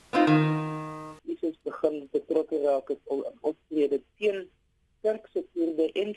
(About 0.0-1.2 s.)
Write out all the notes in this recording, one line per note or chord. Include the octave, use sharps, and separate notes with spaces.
B3 C4 D#4 F4
D#3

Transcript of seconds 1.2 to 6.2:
ISIS begin betrokke raak het op optrede teen Turkse Koerde en